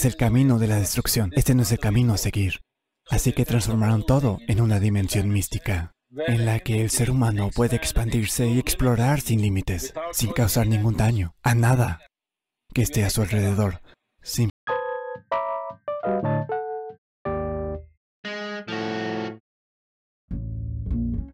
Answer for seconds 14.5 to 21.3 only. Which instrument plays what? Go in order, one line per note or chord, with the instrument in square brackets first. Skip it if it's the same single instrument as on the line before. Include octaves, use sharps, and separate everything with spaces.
[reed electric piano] B4 C5 A5 D#6 G#6
C#5 E5 A#5 B5 D6
D5
G3 F#4 B4 D#5 F5
A2 D3 C#5 D#5 A5 A6
A4 F#5
[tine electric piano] G#1 D#2 G4 D5
[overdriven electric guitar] G#3
[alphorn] A2 [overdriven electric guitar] F3 F#4
[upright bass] A1 D2
A#1 F2
G3 C#4